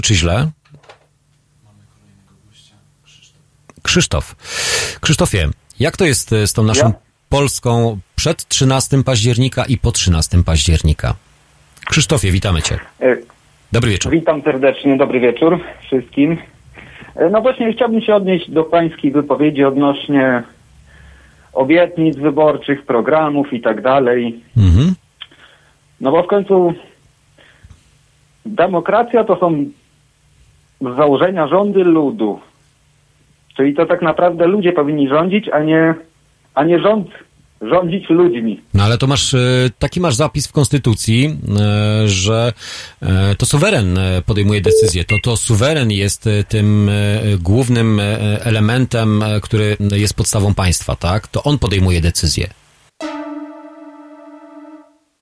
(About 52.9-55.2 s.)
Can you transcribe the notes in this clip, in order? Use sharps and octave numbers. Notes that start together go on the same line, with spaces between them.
D4 D#4 E5